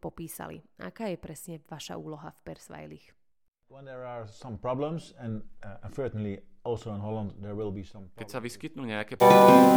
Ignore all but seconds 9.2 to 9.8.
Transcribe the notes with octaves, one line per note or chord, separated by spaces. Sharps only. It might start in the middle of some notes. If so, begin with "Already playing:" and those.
Already playing: B2 G3 B3 D5
B4
C4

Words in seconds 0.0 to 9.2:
popísali? Aká je presne vaša úloha v Persveilich? Uh, Keď sa vyskytnú nejaké